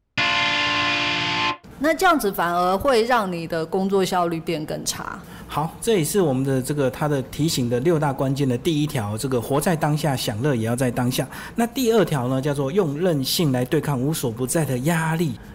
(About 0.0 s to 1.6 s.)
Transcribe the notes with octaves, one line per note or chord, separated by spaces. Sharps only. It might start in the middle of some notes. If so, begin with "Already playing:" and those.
D4 F4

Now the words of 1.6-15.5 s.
那这样子反而会让你的工作效率变更差。好，这也是我们的这个他的提醒的六大关键的第一条，这个活在当下，享乐也要在当下。那第二条呢，叫做用韧性来对抗无所不在的压力。